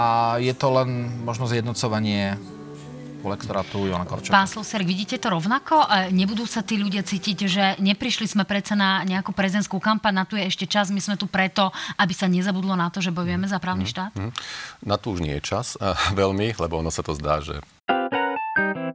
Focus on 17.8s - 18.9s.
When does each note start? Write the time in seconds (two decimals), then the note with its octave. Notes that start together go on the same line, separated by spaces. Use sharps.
17.89 C4 F4 G4 B4 F5
18.12 C#4 A#4 B4 F#5 A#5
18.36 A5
18.56 G3 D#4 G6
18.75 E3 C4 E4